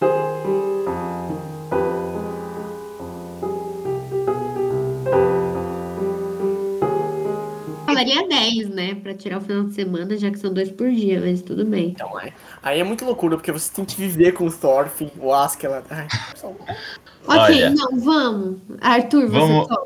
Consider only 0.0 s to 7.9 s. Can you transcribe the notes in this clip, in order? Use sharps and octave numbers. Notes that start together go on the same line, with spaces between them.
D#3 G#4 C5
G3
F2
D#3
F2 G4 B4
G#3
G#3
F2
G3 G#4
C2 G4
G4
B2 G#4
G4
C2
C5
F2 G4 B4
F2
G3
G3
D#2 G#4
G#3
D#3